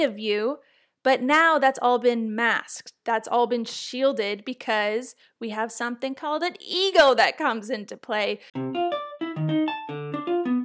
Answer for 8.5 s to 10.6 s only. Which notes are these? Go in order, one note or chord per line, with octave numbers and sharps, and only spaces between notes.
C3
F4
D5
E4
D#3
D#4
A5
D3
D4
F4
B3